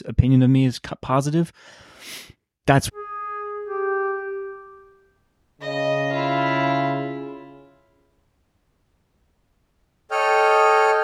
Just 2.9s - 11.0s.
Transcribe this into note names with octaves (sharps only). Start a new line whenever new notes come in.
G#4
G4
C#3 D#5
E4 F4
A4 C#5 D#5 G5 F6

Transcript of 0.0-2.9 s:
opinion of me is positive, that's